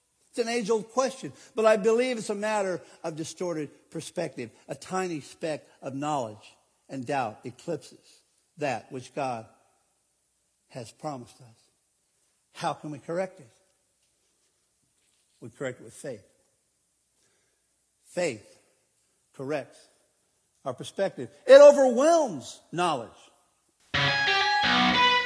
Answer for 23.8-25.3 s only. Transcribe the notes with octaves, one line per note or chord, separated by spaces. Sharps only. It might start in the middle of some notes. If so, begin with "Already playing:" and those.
C#3
G#5
G4
G#5
B1
B4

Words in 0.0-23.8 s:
It's an age old question, but I believe it's a matter of distorted perspective. A tiny speck of knowledge and doubt eclipses that which God has promised us. How can we correct it? We correct it with faith. Faith corrects our perspective. It overwhelms knowledge